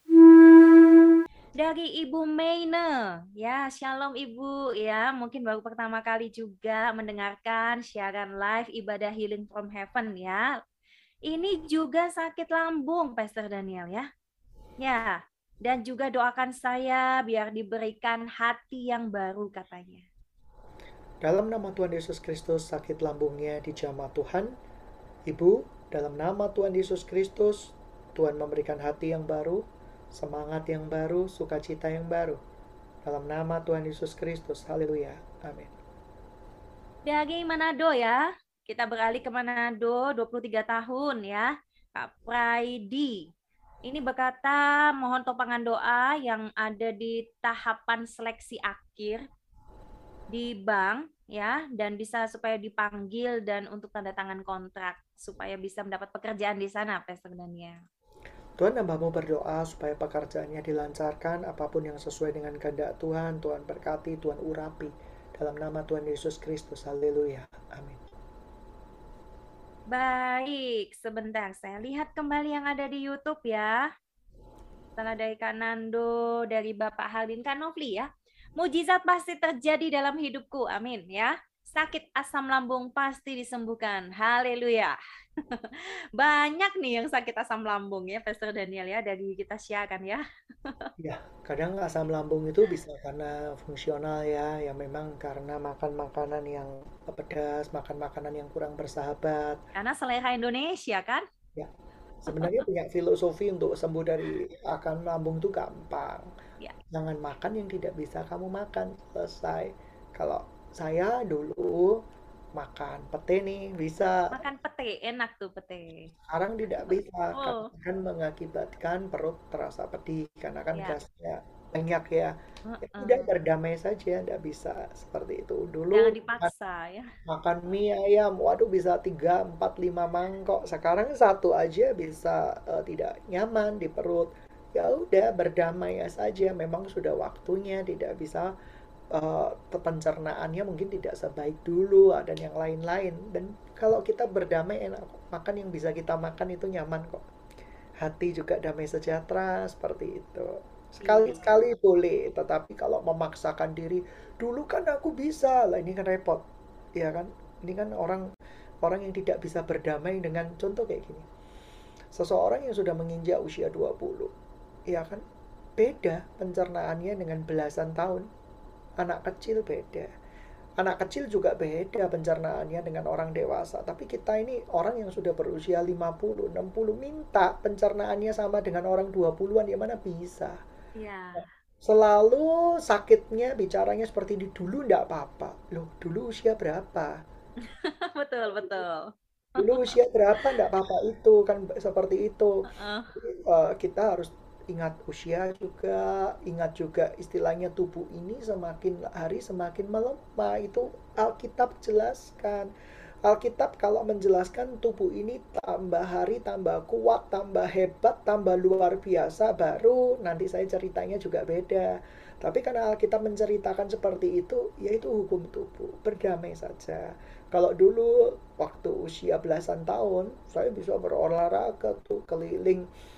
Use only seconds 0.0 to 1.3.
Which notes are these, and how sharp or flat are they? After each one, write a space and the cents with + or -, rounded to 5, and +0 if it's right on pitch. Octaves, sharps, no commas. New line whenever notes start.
E4 -10